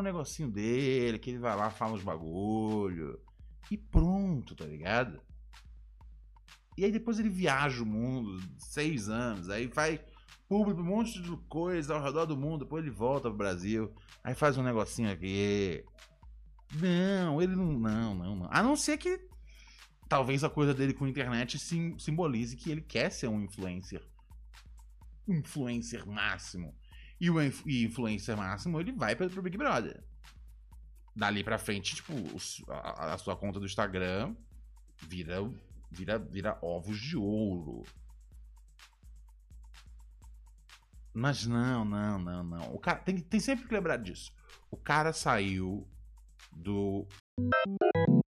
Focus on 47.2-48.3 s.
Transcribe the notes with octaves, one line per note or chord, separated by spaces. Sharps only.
G2 B3
C5 D#5 E5 A#5 E6 G6
G3
F4 F#4 G#4 D#5 F5 F#5
G2 E3 B4 G#5 B5
C#3 E3 F#3 A3 B3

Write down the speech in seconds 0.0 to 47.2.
um negocinho dele, que ele vai lá, fala uns bagulho. E pronto, tá ligado? E aí depois ele viaja o mundo, seis anos, aí faz público, um monte de coisa ao redor do mundo, depois ele volta pro Brasil, aí faz um negocinho aqui. Não, ele não. Não, não, não. A não ser que talvez a coisa dele com a internet sim, simbolize que ele quer ser um influencer. Influencer máximo. E o influencer máximo, ele vai para o Big Brother. Dali pra frente, tipo, a, a sua conta do Instagram vira, vira, vira ovos de ouro. Mas não, não, não, não. O cara tem, tem sempre que lembrar disso. O cara saiu do